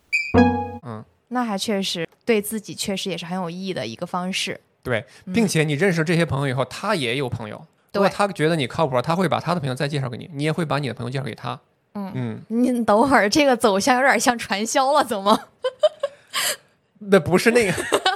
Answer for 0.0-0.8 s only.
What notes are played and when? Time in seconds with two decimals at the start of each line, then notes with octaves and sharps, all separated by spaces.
0.13 D7 D#7
0.34 F#2 A#3 B3 G#5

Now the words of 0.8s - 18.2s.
嗯，那还确实对自己确实也是很有意义的一个方式。对，嗯并且你认识这些朋友以后，他也有朋友。如果对他觉得你靠谱，他会把他的朋友再介绍给你，你也会把你的朋友介绍给他。嗯嗯，你等会儿这个走向有点像传销了，怎么？那不是那个，